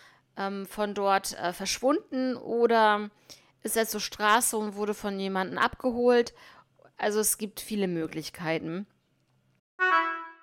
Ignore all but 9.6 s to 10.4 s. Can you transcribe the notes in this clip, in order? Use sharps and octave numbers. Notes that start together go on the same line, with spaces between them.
F#4
E4